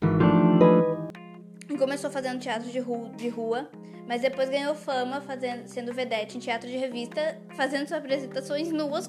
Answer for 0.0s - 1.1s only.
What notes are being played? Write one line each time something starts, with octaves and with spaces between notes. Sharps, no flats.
G#1 E3 B6
F3 A3 D4 G4
B4 D#5 G#5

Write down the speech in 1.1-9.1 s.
e começou fazendo teatro de rua, de rua mas depois ganhou fama fazendo, sendo vedete em teatro de revista, fazendo suas apresentações nuas